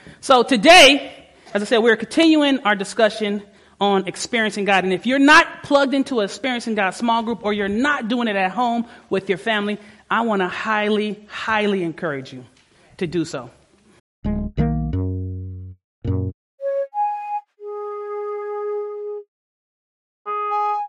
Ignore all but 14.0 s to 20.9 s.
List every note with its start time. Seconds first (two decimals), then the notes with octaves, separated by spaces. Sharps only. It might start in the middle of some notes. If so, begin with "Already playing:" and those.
14.24 D1 G#3
14.57 B1 D#3 A3 A#3
14.93 F#2
16.04 F#2 A#2
16.61 C#5
16.93 G#5
17.59 G#4
20.27 G#4
20.51 G#5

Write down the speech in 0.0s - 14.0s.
So today, as I said, we're continuing our discussion on experiencing God. And if you're not plugged into a experiencing God small group or you're not doing it at home with your family, I want to highly, highly encourage you to do so.